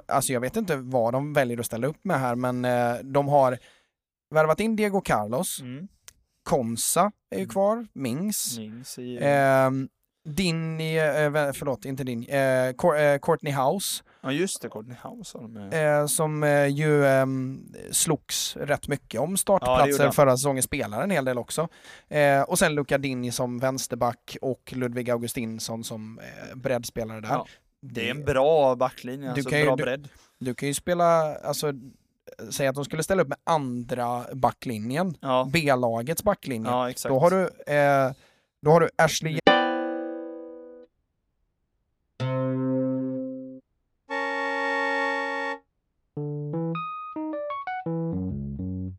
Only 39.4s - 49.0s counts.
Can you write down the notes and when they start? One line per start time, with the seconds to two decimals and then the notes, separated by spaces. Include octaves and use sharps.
39.47 B3 E4 C5 D5 G5
42.20 C3
44.10 C#4 A#4 A5 C#6
46.17 D3
46.53 E3
46.75 D#6
47.16 D#4
47.33 D5
47.50 C#6
47.67 F#5
47.86 E3
48.12 F#2
48.30 C#2
48.59 F#2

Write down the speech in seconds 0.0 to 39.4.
alltså jag vet inte vad de väljer att ställa upp med här men eh, de har värvat in Diego Carlos, Mm. Konsa är ju Mm. kvar, Mings. Mings i, Eh, Dinny, eh, förlåt, inte din, eh, eh, Courtney House. Ja just det, har de med. Eh, som eh, ju eh, slogs rätt mycket om Ja, startplatser han. förra säsongen, spelar en hel del också. Eh, och sen Luca Dini som vänsterback och Ludvig Augustinsson som eh, breddspelare där. Ja. Det är en bra backlinje, Du alltså kan ju- bra du- bredd. Du kan ju spela, alltså, säg att de skulle ställa upp med andra backlinjen, Ja, B-lagets backlinje. ja. Då har du, eh, då har du Ashley